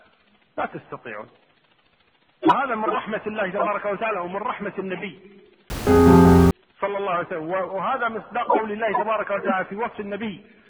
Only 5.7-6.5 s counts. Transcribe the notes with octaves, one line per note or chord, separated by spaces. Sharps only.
F2 G#4
C3 F3
F2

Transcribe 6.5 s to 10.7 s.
صلى الله عليه وسلم. وهذا مصداق قول الله تبارك وتعالى في وصف النبي